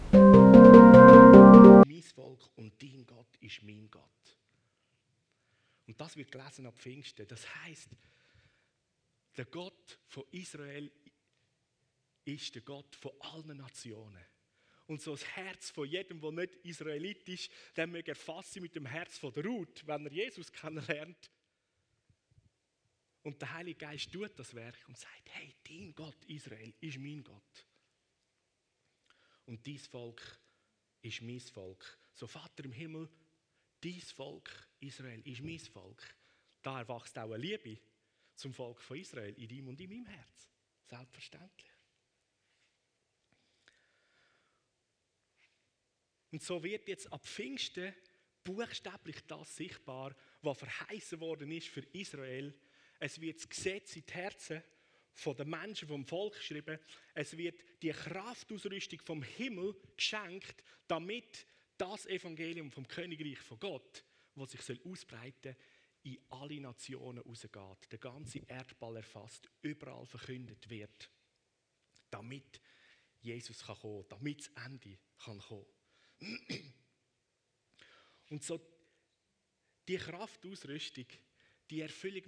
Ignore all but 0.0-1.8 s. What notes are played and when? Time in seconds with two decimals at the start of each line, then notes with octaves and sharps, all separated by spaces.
0.13 G3 C5
0.33 C3 A#4
0.54 A#3 C5
0.64 C5
0.74 A#3 A#4
0.94 C3 C5
1.08 C5
1.13 A#3 A#4
1.33 G3 G4
1.54 A#3 A#4
1.64 G4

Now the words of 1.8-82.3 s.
mein Volk und dein Gott ist mein Gott. Und das wird gelesen ab Pfingsten. Das heißt, der Gott von Israel ist der Gott von allen Nationen. Und so das Herz von jedem, der nicht Israelit ist, der möge erfassen mit dem Herz von der Ruth, wenn er Jesus kennenlernt. Und der Heilige Geist tut das Werk und sagt, hey, dein Gott Israel ist mein Gott. Und dies Volk ist mein Volk. So Vater im Himmel, dies Volk Israel ist mein Volk. Da erwachst auch eine Liebe zum Volk von Israel in deinem und in meinem Herz. Selbstverständlich. Und so wird jetzt ab Pfingsten buchstäblich das sichtbar, was verheißen worden ist für Israel. Es wird das Gesetz in die Herzen der Menschen vom Volk geschrieben. Es wird die Kraftausrüstung vom Himmel geschenkt, damit das Evangelium vom Königreich von Gott, was sich ausbreiten soll, in alle Nationen rausgeht, der ganze Erdball erfasst, überall verkündet wird, damit Jesus kann kommen, damit das Ende kann kommen. Und so die Kraftausrüstung, die Erfüllung